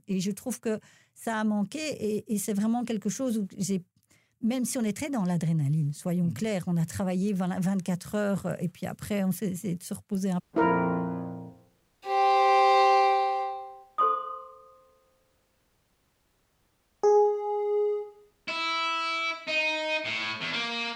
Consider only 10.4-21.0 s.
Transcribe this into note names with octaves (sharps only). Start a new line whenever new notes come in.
F2 A#2 E4 A#4
G4 C5
A4 C5 C6 D#6
G#4
E4
D#4
A2
E2
A#3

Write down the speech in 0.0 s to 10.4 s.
Et je trouve que ça a manqué et, c'est vraiment quelque chose où j'ai même si on est très dans l'adrénaline, soyons mmh. clairs, on a travaillé 24 heures et puis après on s'est de se reposer un